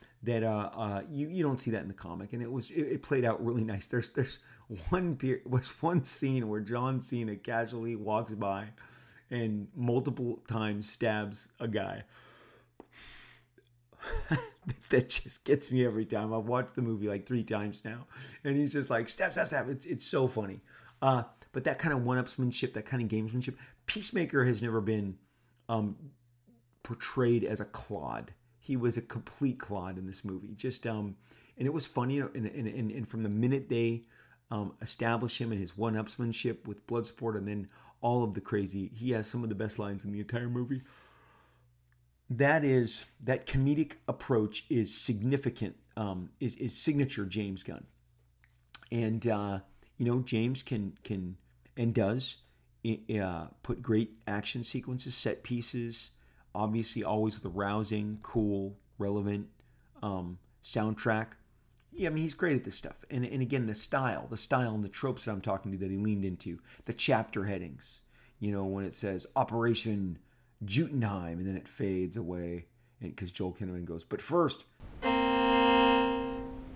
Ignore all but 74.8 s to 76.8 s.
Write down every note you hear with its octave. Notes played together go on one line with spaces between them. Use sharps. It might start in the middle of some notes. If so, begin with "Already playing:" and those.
A#3 C4